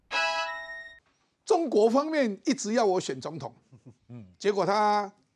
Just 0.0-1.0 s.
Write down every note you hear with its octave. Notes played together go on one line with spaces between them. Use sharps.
E5 G#5 B5 E6 F#6 G#6
A#6